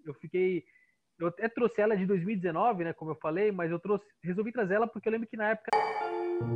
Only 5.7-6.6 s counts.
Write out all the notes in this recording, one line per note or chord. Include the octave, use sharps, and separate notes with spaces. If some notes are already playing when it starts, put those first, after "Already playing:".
A4 G#5
F4
A#2